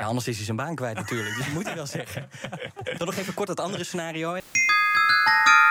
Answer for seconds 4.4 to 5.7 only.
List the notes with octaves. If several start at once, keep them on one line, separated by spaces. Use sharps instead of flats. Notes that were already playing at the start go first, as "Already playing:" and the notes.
C7 D#7
D#6 G#6
E6 G#6
F#6 G#6
A5 A#6
D#6 F6 A6 D7 D#7